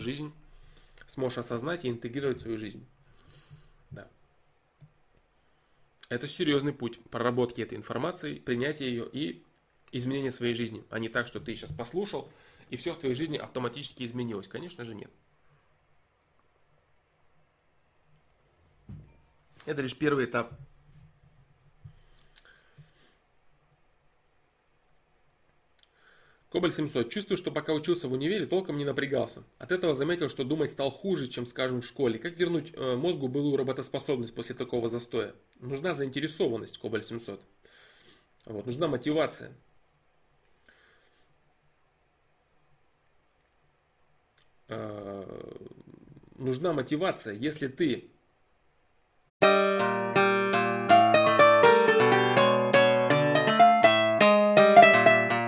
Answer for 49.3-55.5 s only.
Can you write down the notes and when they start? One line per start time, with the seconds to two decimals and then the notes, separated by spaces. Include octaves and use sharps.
49.42 G3 D#5
49.79 A#2
50.16 G3
50.53 A#2
50.89 A2 F5
51.14 D#5
51.26 A3
51.39 D5
51.63 G3 A#4
51.88 A4
52.00 B2
52.12 G4
52.37 G#3 C#5
52.73 B2 C#5
53.10 D3 D5
53.35 D#5
53.47 A3
53.59 F5
53.83 A2 E5
54.20 G#3 D#5
54.57 G3 D#5
54.76 F5
54.82 E5
54.93 A#2
55.06 E5
55.30 A#2